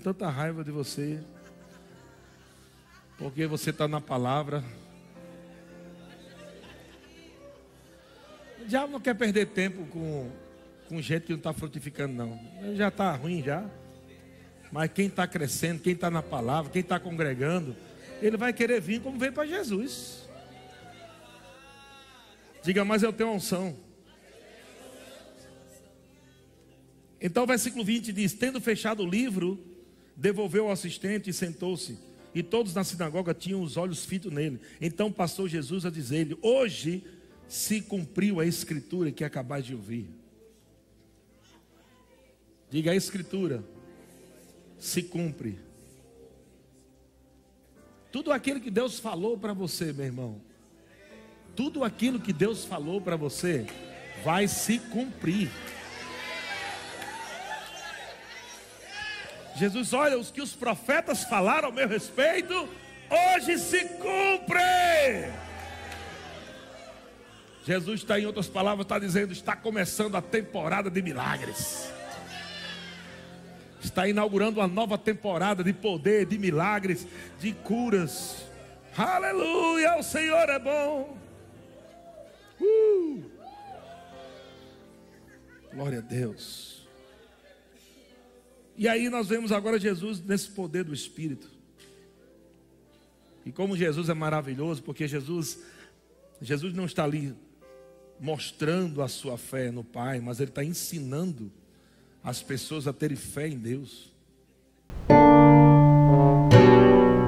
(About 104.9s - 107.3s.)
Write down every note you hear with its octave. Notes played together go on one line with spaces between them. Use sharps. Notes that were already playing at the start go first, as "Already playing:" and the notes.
D3 A#3 D4
C#3
B2 F#3 G3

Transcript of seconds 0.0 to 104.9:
tanta raiva de você. Porque você está na palavra. O diabo não quer perder tempo com, com gente que não está frutificando, não. Ele já está ruim já. Mas quem está crescendo, quem está na palavra, quem está congregando, ele vai querer vir como veio para Jesus. Diga, mas eu tenho unção. Então o versículo 20 diz: Tendo fechado o livro, devolveu ao assistente e sentou-se. E todos na sinagoga tinham os olhos fitos nele. Então passou Jesus a dizer-lhe: Hoje se cumpriu a escritura que acabais de ouvir. Diga a escritura se cumpre. Tudo aquilo que Deus falou para você, meu irmão, tudo aquilo que Deus falou para você vai se cumprir. Jesus, olha, os que os profetas falaram ao meu respeito, hoje se cumpre. Jesus está, em outras palavras, está dizendo: está começando a temporada de milagres. Está inaugurando uma nova temporada de poder, de milagres, de curas. Aleluia, o Senhor é bom. Uh! Glória a Deus. E aí nós vemos agora Jesus nesse poder do Espírito. E como Jesus é maravilhoso, porque Jesus, Jesus não está ali mostrando a sua fé no Pai, mas Ele está ensinando as pessoas a terem fé em Deus.